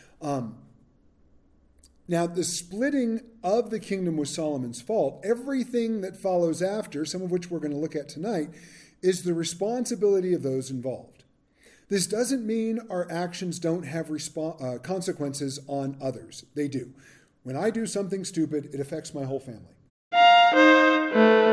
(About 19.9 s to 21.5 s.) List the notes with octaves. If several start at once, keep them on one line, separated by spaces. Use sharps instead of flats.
F5 A#5
D#4 C5
A3 B4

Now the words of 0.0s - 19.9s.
Um, now, the splitting of the kingdom was Solomon's fault. Everything that follows after, some of which we're going to look at tonight, is the responsibility of those involved. This doesn't mean our actions don't have respo- uh, consequences on others. They do. When I do something stupid, it affects my whole family.